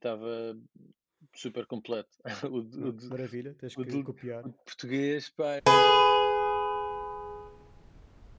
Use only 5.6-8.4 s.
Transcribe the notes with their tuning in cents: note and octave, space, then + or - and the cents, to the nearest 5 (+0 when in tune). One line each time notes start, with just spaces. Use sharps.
G#4 +0 B4 +25